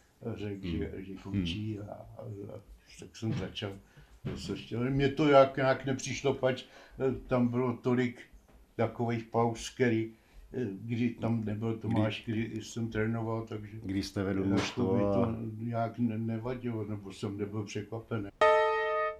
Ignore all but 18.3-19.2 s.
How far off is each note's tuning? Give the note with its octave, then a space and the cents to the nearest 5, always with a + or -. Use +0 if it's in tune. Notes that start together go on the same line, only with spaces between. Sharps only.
A4 +0 D#5 +0